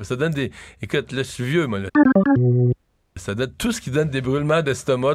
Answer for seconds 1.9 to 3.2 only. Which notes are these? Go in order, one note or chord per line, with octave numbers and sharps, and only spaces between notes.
D4
C4
G3
C#4
B2